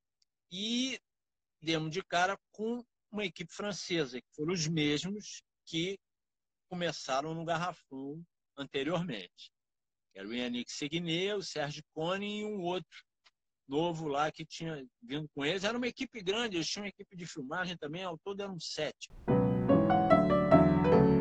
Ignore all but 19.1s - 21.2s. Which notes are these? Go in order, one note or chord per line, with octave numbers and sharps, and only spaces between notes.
C#2 B2 F#3 B4
G#2 E3 C#5
F#5
D2 D3 F#3 E5
D5
E2 D3 F#3 E5
B4
D2 C#3 F#3 A4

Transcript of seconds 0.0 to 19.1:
e demos de cara com uma equipe francesa, que foram os mesmos que começaram no Garrafão anteriormente. Era o Yannick Segné, o Sérgio Cone e um outro novo lá que tinha vindo com eles. Era uma equipe grande, eles tinham uma equipe de filmagem também, ao todo eram sete